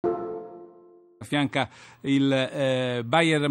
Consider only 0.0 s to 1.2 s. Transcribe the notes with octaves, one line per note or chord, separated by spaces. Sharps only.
F4 A4